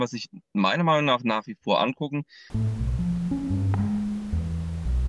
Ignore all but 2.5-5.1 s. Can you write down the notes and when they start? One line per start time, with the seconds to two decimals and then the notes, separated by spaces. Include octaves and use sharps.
2.54 A2
2.79 B1
2.99 F3
3.31 C#4
3.50 G2
3.79 G#3
4.32 E2
4.85 B1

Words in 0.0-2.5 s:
man sich meiner Meinung nach nach wie vor angucken.